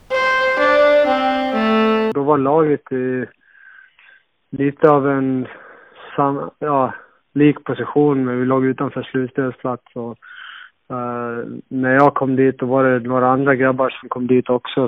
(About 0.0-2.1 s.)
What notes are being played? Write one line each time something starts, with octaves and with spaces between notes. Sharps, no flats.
C5
D4
C4
A3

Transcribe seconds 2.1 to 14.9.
då var laget i lite av en sam, ja, lik position men vi låg utanför slutspelsplats och eh, när jag kom dit då var det några andra grabbar som kom dit också